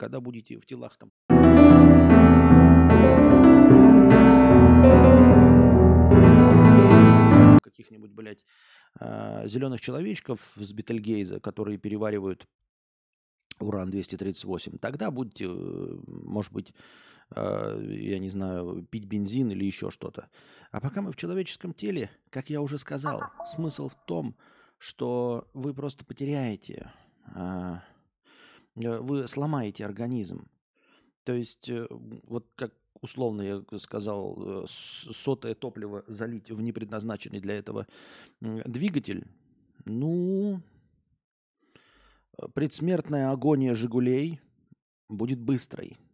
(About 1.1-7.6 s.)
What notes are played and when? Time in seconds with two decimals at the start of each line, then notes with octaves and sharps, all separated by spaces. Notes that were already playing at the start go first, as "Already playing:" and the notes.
1.30 E2 C3 E3 F#4
1.43 E4
1.57 D4
1.70 E2 C3 E3 E4
2.10 E2 C3 E3 A3
2.50 E2 C3 E3
2.90 C2 C3 F#3 A3
3.03 C4
3.17 D4
3.30 C2 C3 F#3 D4
3.43 E4
3.57 D4
3.70 C2 C3 F#3 G3
3.83 A3
3.97 G3
4.10 C2 C3 F#3 A3
4.50 E1 E2 B2 F#3
4.83 C4
4.90 E1 E2 B2 F#3 B3
5.04 C4
5.17 B3
5.30 E1 E2 B2 F#3 G3
5.70 E1 E2 B2 F#3
6.11 B1 A2 E3 G3
6.23 A3
6.38 B3
6.50 B1 A2 E3 B3
6.64 A3
6.77 G3
6.90 B1 A2 E3 A3
7.31 B1 A2 E3 D4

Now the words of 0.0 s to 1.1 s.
когда будете в телах там